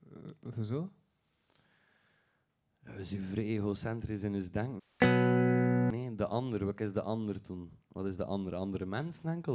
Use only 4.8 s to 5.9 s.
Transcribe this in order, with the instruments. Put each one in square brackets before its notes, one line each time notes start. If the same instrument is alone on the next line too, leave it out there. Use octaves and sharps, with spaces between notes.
[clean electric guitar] B2 F#3 B3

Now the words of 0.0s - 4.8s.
Uh, hoezo? We zijn vrij egocentrisch in ons denken.